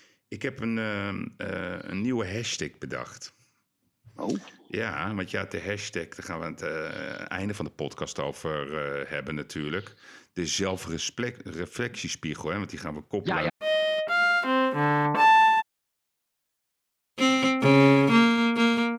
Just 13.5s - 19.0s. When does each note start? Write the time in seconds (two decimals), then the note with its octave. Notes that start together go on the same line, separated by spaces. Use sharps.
13.63 D#5
14.09 F5
14.46 C4
14.75 D3
15.17 A5
17.19 C4
17.62 C#3
18.11 A#3
18.57 A#3